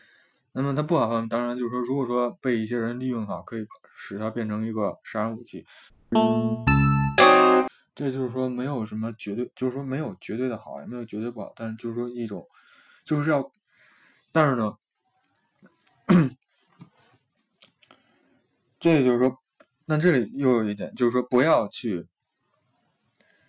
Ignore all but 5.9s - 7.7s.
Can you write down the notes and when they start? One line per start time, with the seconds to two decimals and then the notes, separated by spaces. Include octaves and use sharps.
6.12 A#2 A3
6.67 C#2 A5 E6
7.18 F#3 C4 D#4 C#5 D5 G#5